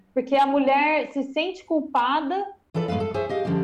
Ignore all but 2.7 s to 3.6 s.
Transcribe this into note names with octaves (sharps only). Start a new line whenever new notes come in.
E3 F4 A4 B4 D5
A2 G#3 B3 B4 F5
A4
G#4 C5 C#5 E5 G#5
G4 D#5 F5
D3 F3 C#4 G4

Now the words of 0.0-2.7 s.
Porque a mulher se sente culpada,